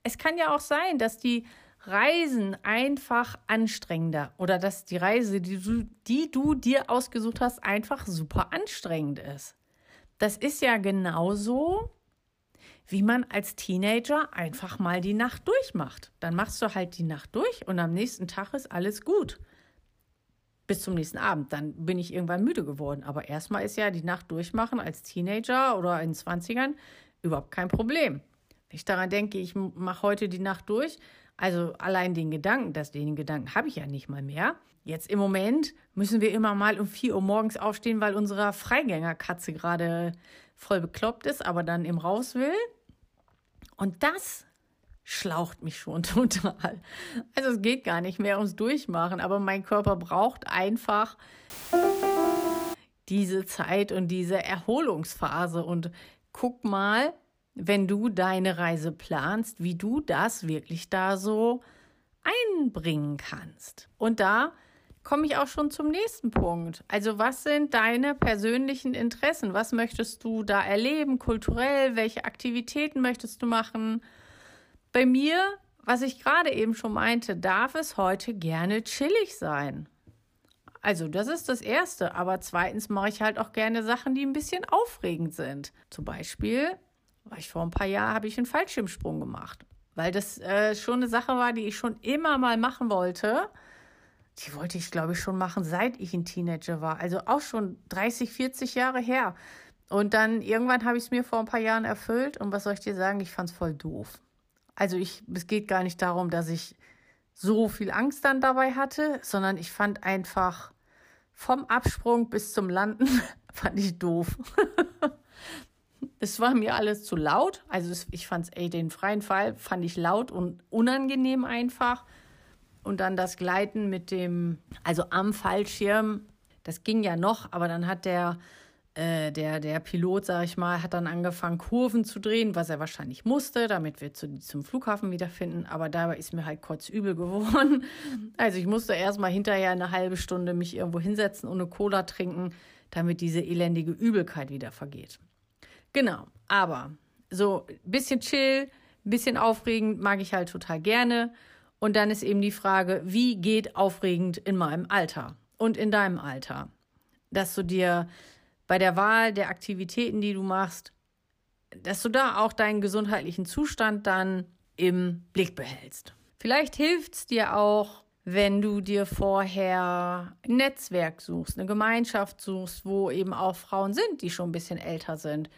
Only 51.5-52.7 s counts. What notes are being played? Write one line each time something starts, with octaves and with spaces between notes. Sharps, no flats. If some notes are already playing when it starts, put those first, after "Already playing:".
F4
G4
G4
E4
F4
E4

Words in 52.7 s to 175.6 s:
diese Zeit und diese Erholungsphase. Und guck mal, wenn du deine Reise planst, wie du das wirklich da so einbringen kannst. Und da komme ich auch schon zum nächsten Punkt. Also was sind deine persönlichen Interessen? Was möchtest du da erleben, kulturell? Welche Aktivitäten möchtest du machen? Bei mir was ich gerade eben schon meinte, darf es heute gerne chillig sein. Also das ist das Erste. Aber zweitens mache ich halt auch gerne Sachen, die ein bisschen aufregend sind. Zum Beispiel war ich vor ein paar Jahren, habe ich einen Fallschirmsprung gemacht. Weil das äh, schon eine Sache war, die ich schon immer mal machen wollte. Die wollte ich, glaube ich, schon machen, seit ich ein Teenager war. Also auch schon 30, 40 Jahre her. Und dann irgendwann habe ich es mir vor ein paar Jahren erfüllt. Und was soll ich dir sagen? Ich fand es voll doof. Also ich, es geht gar nicht darum, dass ich so viel Angst dann dabei hatte, sondern ich fand einfach vom Absprung bis zum Landen fand ich doof. es war mir alles zu laut. Also ich fand ey, den freien Fall fand ich laut und unangenehm einfach. Und dann das Gleiten mit dem, also am Fallschirm, das ging ja noch, aber dann hat der äh, der, der Pilot, sag ich mal, hat dann angefangen, Kurven zu drehen, was er wahrscheinlich musste, damit wir zu, zum Flughafen wiederfinden. Aber dabei ist mir halt kurz übel geworden. Also ich musste erstmal hinterher eine halbe Stunde mich irgendwo hinsetzen und eine Cola trinken, damit diese elendige Übelkeit wieder vergeht. Genau, aber so bisschen chill, bisschen aufregend mag ich halt total gerne. Und dann ist eben die Frage, wie geht aufregend in meinem Alter und in deinem Alter? Dass du dir bei der Wahl der Aktivitäten, die du machst, dass du da auch deinen gesundheitlichen Zustand dann im Blick behältst. Vielleicht hilft es dir auch, wenn du dir vorher ein Netzwerk suchst, eine Gemeinschaft suchst, wo eben auch Frauen sind, die schon ein bisschen älter sind.